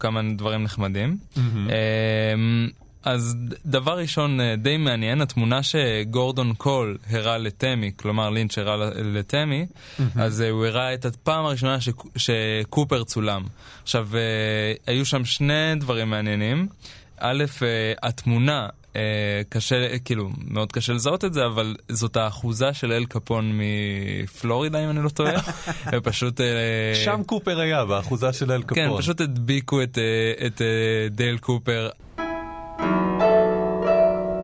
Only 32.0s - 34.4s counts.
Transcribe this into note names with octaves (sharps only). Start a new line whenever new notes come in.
E4 G#5
E2 F#3 D#4 E4
D4 F#4 A4 E5 A5
A#4 D5 E5